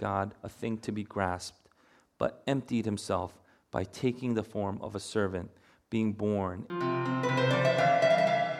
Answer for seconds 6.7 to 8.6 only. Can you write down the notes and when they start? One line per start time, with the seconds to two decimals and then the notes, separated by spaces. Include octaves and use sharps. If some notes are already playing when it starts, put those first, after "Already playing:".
Already playing: F3
6.81 C3
7.05 C4
7.23 B4
7.29 C3
7.37 C5
7.51 F3 D5
7.65 E5
7.78 E3 F5
8.02 G3 E5
8.10 F5
8.18 E5
8.26 E3 F5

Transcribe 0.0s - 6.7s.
God a thing to be grasped, but emptied himself by taking the form of a servant, being born